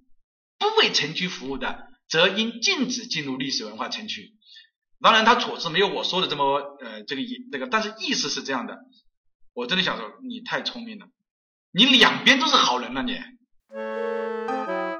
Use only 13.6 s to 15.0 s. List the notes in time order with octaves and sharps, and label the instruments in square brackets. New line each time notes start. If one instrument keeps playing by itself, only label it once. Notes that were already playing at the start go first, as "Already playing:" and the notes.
[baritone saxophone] A3 [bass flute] C#5
[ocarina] A#4
[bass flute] C4 [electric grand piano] G5 A5 D#6
[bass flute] F#3 [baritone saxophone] E4 [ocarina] C#5